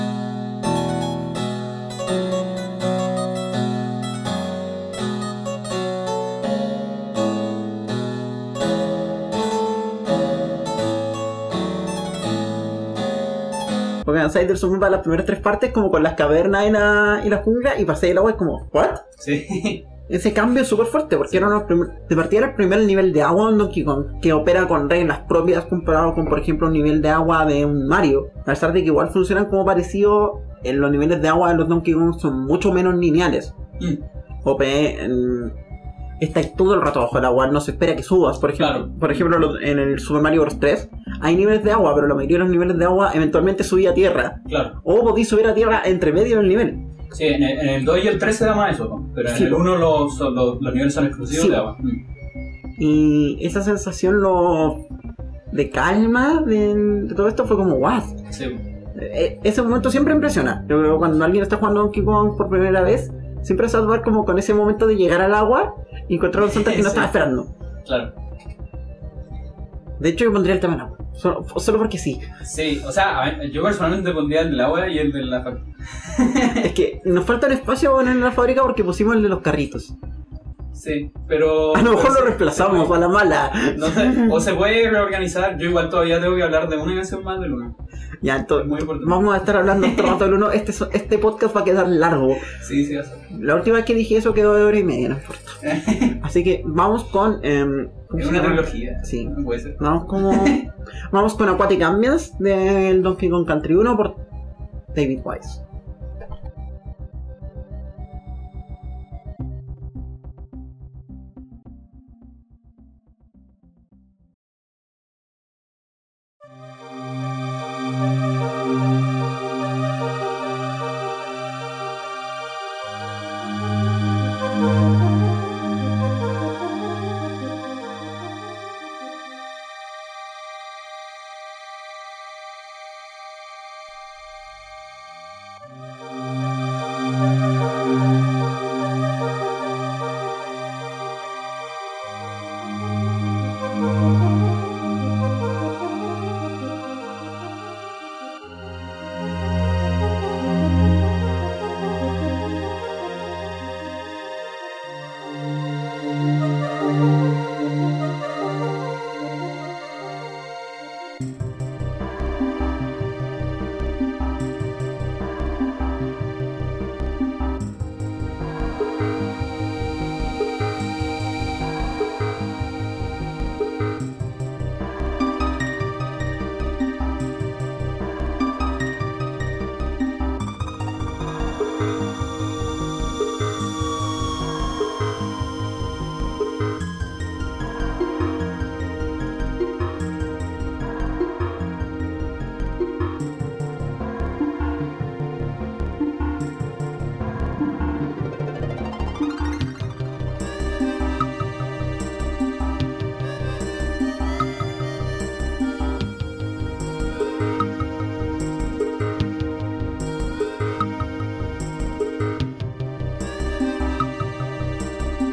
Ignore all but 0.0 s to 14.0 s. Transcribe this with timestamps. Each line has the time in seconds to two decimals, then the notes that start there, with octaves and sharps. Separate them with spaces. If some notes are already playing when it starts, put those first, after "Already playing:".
Already playing: B2 G#3 B3
0.63 E2 B2 A3 A5
0.75 G#5
0.89 F#5
1.01 G#5
1.35 B2 G#3 B3 E5
1.90 B4
1.99 C#5
2.07 C#2 B2 F#3 D#5
2.32 C#5
2.57 B4
2.80 B2 F#3 B3 B4
2.99 C#5
3.17 D#5
3.35 E5
3.53 B2 G#3 B3
4.03 E5
4.14 F#5
4.25 F#2 D#3 G#3 B3 G#5
4.93 E5
4.98 B2 G#3 B3 F#5
5.22 D#5
5.46 C#5
5.65 D#5
5.70 B2 F#3 B3 C#5
6.07 A4
6.43 D#2 C#3 G#3
7.15 A2 G#3 B3 C#5
7.88 B2 G#3 B3
8.55 C#5
8.60 D#2 C#3 E3 G#3 B3 B4
9.32 G#2 D#3 A3 A4
9.42 B4
9.51 A4
10.05 D#2 C#3 E3 G#3 B3
10.66 A4
10.78 A2 E3 B3 B4
11.14 C#5
11.50 E2 D#3 F#3 A3
11.87 A5
11.96 G#5
12.05 F#5
12.14 E5
12.22 A2 E3 G#3 B3 D#5
12.96 D#2 D#3 G#3 B3
13.52 A5
13.60 G#5
13.67 G#2 D#3 G#3 B3 F#5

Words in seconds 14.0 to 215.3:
Porque pasáis del submapa las primeras tres partes, como con las cavernas y la, y la jungla, y pasáis el agua, es como, ¿what? Sí. Ese cambio es súper fuerte, porque era uno de de partida era el primer nivel de agua Donkey Kong, que opera con reglas propias comparado con, por ejemplo, un nivel de agua de un Mario. A pesar de que igual funcionan como parecido, en los niveles de agua de los Donkey Kong son mucho menos lineales. Mm, OP en- está ahí todo el rato bajo el agua, no se espera que subas. Por ejemplo, Claro. por ejemplo lo- en el Super Mario Bros. 3 hay niveles de agua, pero la mayoría de los niveles de agua eventualmente subía a tierra. claro. O podéis subir a tierra entre medio del nivel. Sí, en el, en el 2 y el 3 se da más eso, ¿no? pero en Sí. el 1 los, los, los niveles son exclusivos Sí. de agua. Mm, Y esa sensación lo de calma de, de todo esto fue como, what? Sí. E- ese momento siempre impresiona. Yo creo que cuando alguien está jugando Donkey Kong por primera vez, siempre se va a ver como con ese momento de llegar al agua y encontrar un Santa que no estaba esperando. Claro. De hecho, yo pondría el tema en agua. Solo, solo porque sí. Sí, o sea, a ver, yo personalmente pondría el del agua y el de la fac- Es que nos falta el espacio en la fábrica porque pusimos el de los carritos. Sí, pero. A lo mejor pero lo reemplazamos a la mala. No sé, o se puede reorganizar. Yo igual todavía tengo que hablar de una canción más del 1. Ya, Es entonces, muy importante. vamos a estar hablando otro rato del uno. Este, este podcast va a quedar largo. Sí, sí, eso. La última vez que dije eso quedó de hora y media, no importa. Así que vamos con. em, ¿cómo Es una trilogía. Sí. No puede ser. Vamos como. vamos con Aquatic Ambience del Donkey Kong Country 1 por David Wise.